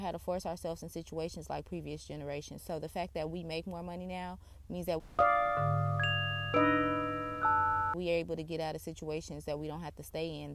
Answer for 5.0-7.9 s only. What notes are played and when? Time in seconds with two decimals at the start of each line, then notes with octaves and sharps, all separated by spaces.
5.19 D5 F5 D#6
5.57 G#2 D3
6.00 G#6 F7
6.54 D4 D#4 B4 D#5 E6 D7
7.42 F#2 A5 E6 F#6